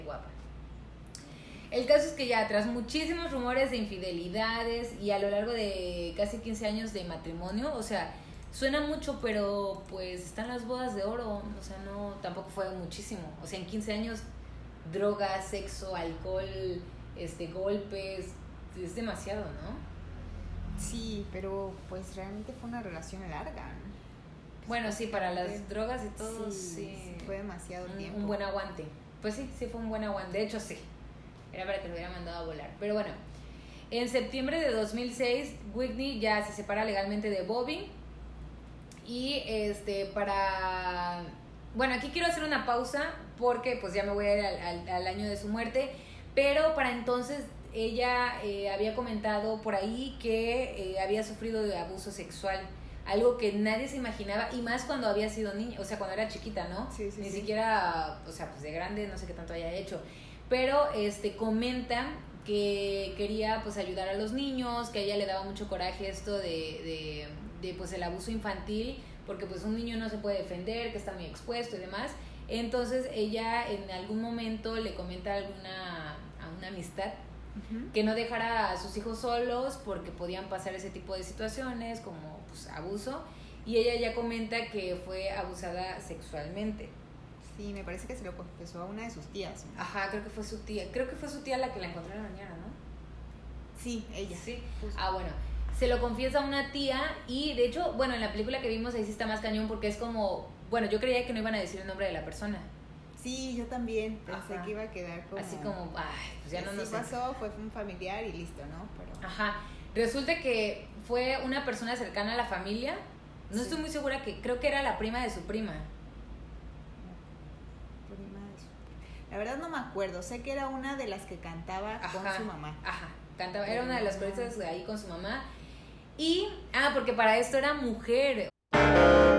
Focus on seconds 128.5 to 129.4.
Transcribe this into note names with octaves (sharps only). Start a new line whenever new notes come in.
C#2 A#2 D3 D#3 G#3 D4
A#2 E3 F3